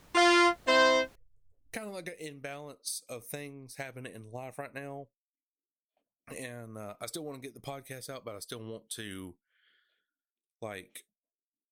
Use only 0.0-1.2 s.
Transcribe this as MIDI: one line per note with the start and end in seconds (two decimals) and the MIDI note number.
0.15 0.48 65
0.67 0.99 60
0.67 0.99 64
0.67 0.99 72